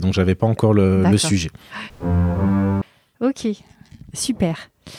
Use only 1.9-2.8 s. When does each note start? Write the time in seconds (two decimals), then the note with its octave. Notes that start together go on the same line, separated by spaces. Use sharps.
2.02 F2
2.37 G2